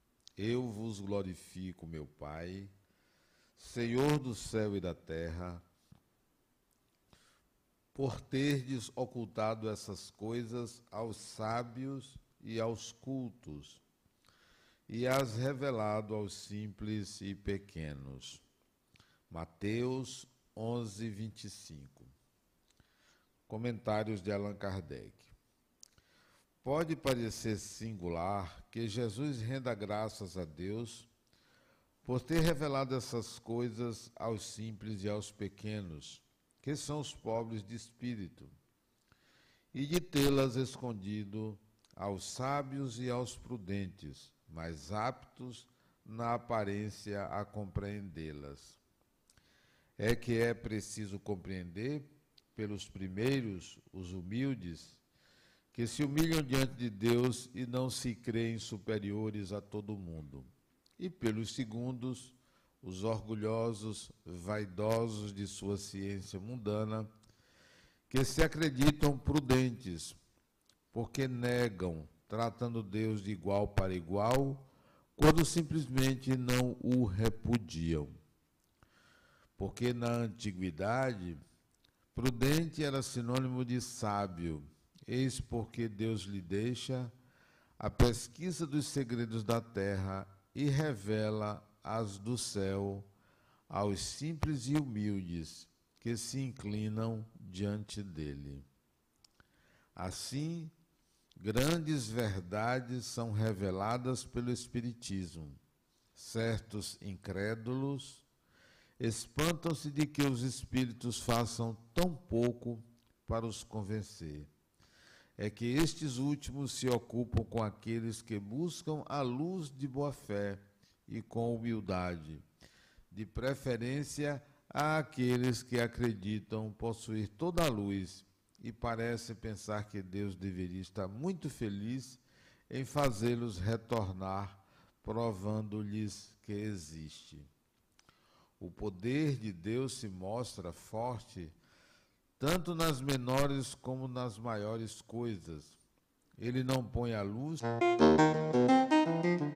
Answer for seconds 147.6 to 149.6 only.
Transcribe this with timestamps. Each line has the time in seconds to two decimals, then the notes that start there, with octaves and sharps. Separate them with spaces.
147.62 A#2
147.81 F4
148.00 D#2
148.18 D#3
148.34 D#3
148.53 B2
148.68 C4
148.91 D#4
149.06 E3
149.24 F3
149.40 D3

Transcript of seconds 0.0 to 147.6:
Eu vos glorifico, meu Pai Senhor do céu e da terra, por terdes ocultado essas coisas aos sábios e aos cultos, e as revelado aos simples e pequenos. Mateus 11, 25. Comentários de Allan Kardec. Pode parecer singular que Jesus renda graças a Deus por ter revelado essas coisas aos simples e aos pequenos, que são os pobres de espírito, e de tê-las escondido aos sábios e aos prudentes, mais aptos na aparência a compreendê-las. É que é preciso compreender, pelos primeiros, os humildes, que se humilham diante de Deus e não se creem superiores a todo mundo e pelos segundos, os orgulhosos, vaidosos de sua ciência mundana, que se acreditam prudentes, porque negam, tratando Deus de igual para igual, quando simplesmente não o repudiam. Porque na antiguidade, prudente era sinônimo de sábio, eis porque Deus lhe deixa a pesquisa dos segredos da terra e revela as do céu aos simples e humildes que se inclinam diante dele. Assim, grandes verdades são reveladas pelo Espiritismo. Certos incrédulos espantam-se de que os espíritos façam tão pouco para os convencer é que estes últimos se ocupam com aqueles que buscam a luz de boa fé e com humildade, de preferência àqueles que acreditam possuir toda a luz e parecem pensar que Deus deveria estar muito feliz em fazê-los retornar, provando-lhes que existe. O poder de Deus se mostra forte tanto nas menores como nas maiores coisas. Ele não põe a luz